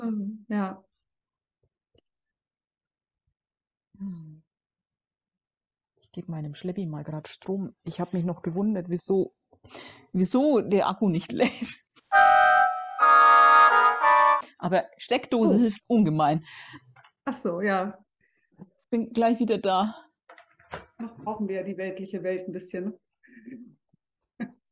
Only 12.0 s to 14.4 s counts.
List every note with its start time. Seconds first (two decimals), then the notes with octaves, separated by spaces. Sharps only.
12.13 D#5 E5 F#5 G5
13.00 A#3 C#4 D#4 F5 D#6
13.69 B3 G#4 A#4
14.01 D#4 D5 A5 B5 C#6 D6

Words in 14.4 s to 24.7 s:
Aber Steckdose oh. hilft ungemein. Ach so, ja bin gleich wieder da. Noch brauchen wir ja die weltliche Welt ein bisschen.